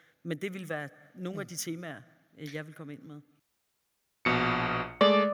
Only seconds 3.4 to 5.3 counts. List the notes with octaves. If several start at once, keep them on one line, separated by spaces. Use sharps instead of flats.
A#1 B2 C#7
G#3 A3 D5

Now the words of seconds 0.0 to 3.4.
Men det vil være nogle af de temaer, øh, jeg vil komme ind med.